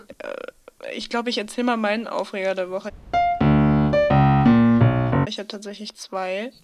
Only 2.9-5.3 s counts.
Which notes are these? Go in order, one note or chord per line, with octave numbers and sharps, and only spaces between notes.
F5
D2
D5
C#2
A#2
B1
F#1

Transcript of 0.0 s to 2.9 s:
äh, ich glaube, ich erzähle mal meinen Aufreger der Woche.